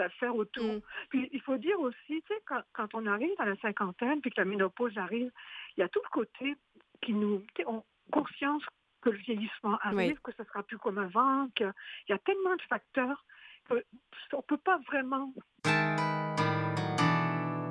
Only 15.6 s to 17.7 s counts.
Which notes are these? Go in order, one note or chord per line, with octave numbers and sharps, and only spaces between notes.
D#3 G#3 E5 G5 A5
B4
A2 D#3 G3
F#3
B2 E3 D4 A4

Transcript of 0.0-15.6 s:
à faire autour. Mm. Puis il faut dire aussi, tu sais, quand, on arrive à la cinquantaine, puis que la ménopause arrive, il y a tout le côté qui nous... ont conscience que le vieillissement arrive, que ce sera plus comme avant, qu'il y a tellement de facteurs qu'on ne peut pas vraiment